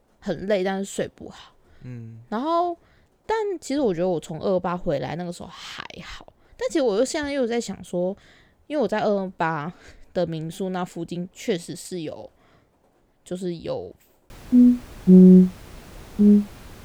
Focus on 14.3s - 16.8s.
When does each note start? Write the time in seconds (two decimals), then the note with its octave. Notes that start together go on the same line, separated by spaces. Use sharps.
14.53 B3
15.08 F#3
16.19 G#3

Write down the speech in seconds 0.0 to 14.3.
很累，但是睡不好，嗯，然后但其实我觉得我从二二八回来那个时候还好，但其实我又现在又在想说，因为我在二二八的民宿那附近确实是有，就是有